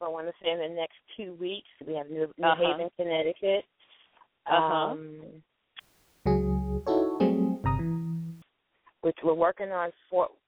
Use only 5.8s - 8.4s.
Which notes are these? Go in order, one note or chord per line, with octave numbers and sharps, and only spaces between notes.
C#2 F#3 G#4
D#4 E4 F#4 A4 C#5
F#3 G3 A3 C4 G#4
G1 C3 A#5 D#6
E3